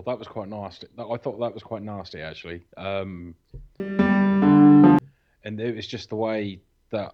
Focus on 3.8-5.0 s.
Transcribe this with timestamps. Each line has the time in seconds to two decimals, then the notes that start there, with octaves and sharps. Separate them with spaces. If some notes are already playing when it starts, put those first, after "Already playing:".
Already playing: G3
3.99 G3
4.42 D3
4.84 F3